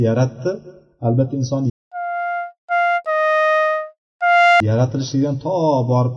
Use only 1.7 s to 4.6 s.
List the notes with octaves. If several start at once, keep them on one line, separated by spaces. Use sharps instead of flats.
F5
F5
D#5
F5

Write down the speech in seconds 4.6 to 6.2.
yaratilishligidan to borib